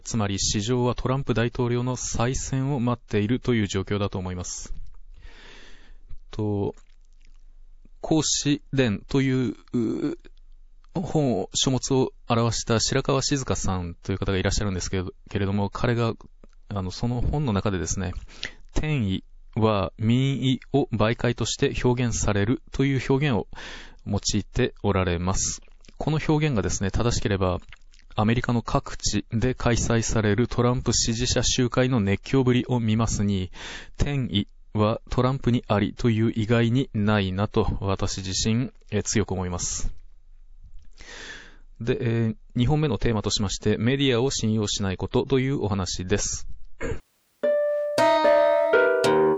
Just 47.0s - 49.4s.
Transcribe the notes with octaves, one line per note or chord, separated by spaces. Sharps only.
D5
D#4 E5
D5 E5
G4 A#4 B4
D#2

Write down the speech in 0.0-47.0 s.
つまり市場はトランプ大統領の再選を待っているという状況だと思います。と、孔子伝という本を、書物を表した白川静香さんという方がいらっしゃるんですけれども、彼が、あの、その本の中でですね、天意、は民意を媒介として表現されるという表現を用いておられます。この表現がですね、正しければ、アメリカの各地で開催されるトランプ支持者集会の熱狂ぶりを見ますに、天意はトランプにありという意外にないなと私自身、え強く思います。で、えー、2本目のテーマとしまして、メディアを信用しないことというお話です。